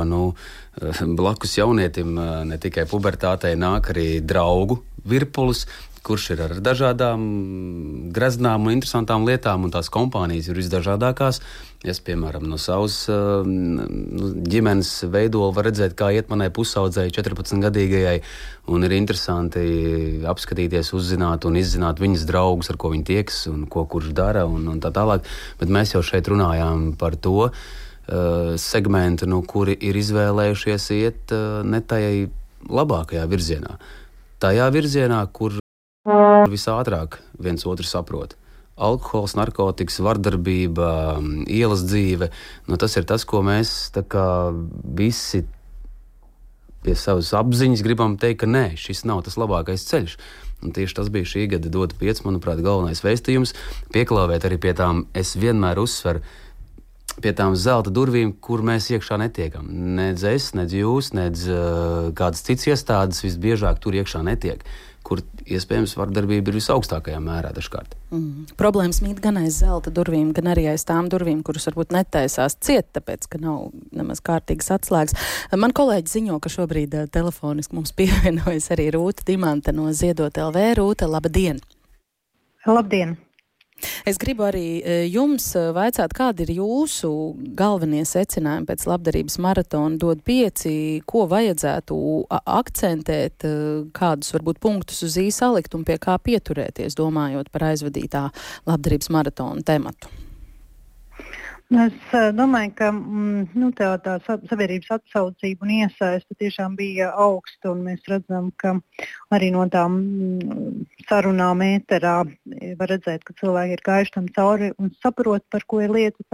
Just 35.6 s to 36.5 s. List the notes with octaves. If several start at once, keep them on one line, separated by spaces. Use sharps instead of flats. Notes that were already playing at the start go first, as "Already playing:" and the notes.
G#3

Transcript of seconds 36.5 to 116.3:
visātrāk viens otru saprot. Alkohols, narkotikas, vardarbība, ielas dzīve nu, tas ir tas, ko mēs kā, visi pie savas apziņas gribam teikt, ka nē, šis nav tas labākais ceļš. Un tieši tas bija šī gada dota pieci, manuprāt, galvenais vēstījums. Pieklāvēt arī pie tām, es vienmēr uzsveru, pie tām zelta durvīm, kur mēs iekšā netiekam. Nedz es, nedz jūs, nedz uh, kādas citas iestādes visbiežāk tur iekšā netiek kur iespējams vardarbība ir visaugstākajā mērā dažkārt. Mm. Problēmas mīt gan aiz zelta durvīm, gan arī aiz tām durvīm, kuras varbūt netaisās ciet, tāpēc, ka nav nemaz kārtīgas atslēgas. Man kolēģi ziņo, ka šobrīd eh, telefoniski mums pievienojas arī Rūta Dimanta no Ziedot LV. Rūta, labdien! Labdien! Es gribu arī e, jums e, vaicāt, kādi ir jūsu galvenie secinājumi pēc labdarības maratona dod pieci, ko vajadzētu akcentēt, e, kādus varbūt punktus uz īsa salikt un pie kā pieturēties, domājot par aizvadītā labdarības maratona tematu. Es eh, domāju, ka mm, nu, tā, tā sabiedrības atsaucība un iesaiste tiešām bija augsta. Mēs redzam, ka arī no tām mm, sarunām ēterā var redzēt, ka cilvēki ir gājuši tam cauri un saprot, par ko ir lieta.